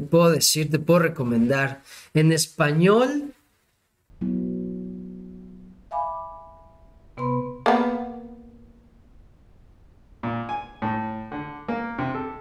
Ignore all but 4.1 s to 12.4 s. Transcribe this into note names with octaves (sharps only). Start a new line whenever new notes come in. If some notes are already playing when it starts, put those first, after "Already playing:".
F#3 B3 E4
E5 F5 G#5 B5 D6
C3 B3 B4 B5 C6
A#3 B3
A#2
G#5
A2
D3
A#3
C3
A4